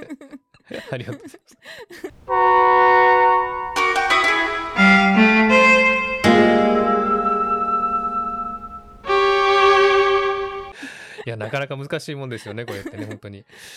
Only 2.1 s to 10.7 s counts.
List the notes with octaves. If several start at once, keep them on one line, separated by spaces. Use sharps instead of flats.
F#4 B4 A#5 C#6
F#4 A#4 D6
F#4 G5
E4 F#4 E5 D#6
E4 G#4
G3 F5
A3
C5
G3 G#3 A#3 F4 E6
G4 C#5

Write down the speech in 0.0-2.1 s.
ありがとうございます。